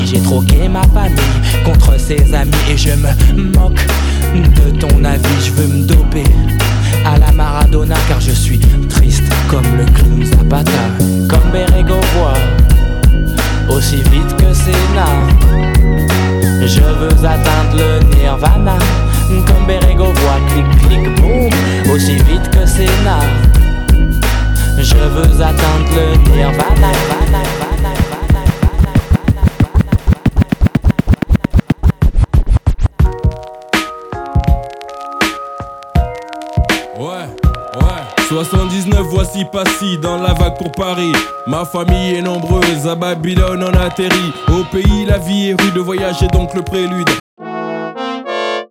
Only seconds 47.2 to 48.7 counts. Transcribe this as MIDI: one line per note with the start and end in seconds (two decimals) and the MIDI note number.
47.39 47.87 52
47.39 47.87 57
47.39 47.87 66
47.95 48.18 58
47.95 48.18 60
48.26 48.59 57
48.26 48.59 65
48.26 48.59 69
48.26 48.59 71
48.26 48.59 73
48.26 48.59 74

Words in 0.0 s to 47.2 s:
J'ai troqué ma famille contre ses amis et je me moque de ton avis. Je veux me doper à la Maradona car je suis triste comme le clown Zapata, comme Berego voit aussi vite que Sénat. Je veux atteindre le nirvana. Comme Berego voit clic clic boum Aussi vite que Sénat Je veux atteindre le nirvana 79, voici Passy dans la vague pour Paris. Ma famille est nombreuse, à Babylone on atterrit. Au pays, la vie est rude, le voyage est donc le prélude.